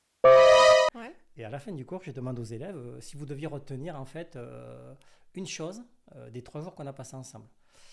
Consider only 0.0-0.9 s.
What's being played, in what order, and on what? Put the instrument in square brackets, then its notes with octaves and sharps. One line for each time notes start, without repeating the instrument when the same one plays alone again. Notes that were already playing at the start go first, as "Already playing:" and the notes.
[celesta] C5 E5 D6 [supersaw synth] D#5 B5